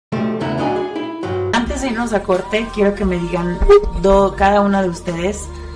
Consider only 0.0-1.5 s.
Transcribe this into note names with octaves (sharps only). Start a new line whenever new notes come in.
B1 F3 G3 A3
E2 A2 C#3 B3 E4 A#5
D2 F#3 D4 D#5 G#5 B5
G#4
E4
G2 F3 F#3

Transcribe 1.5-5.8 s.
Antes de irnos a corte, quiero que me digan do- cada una de ustedes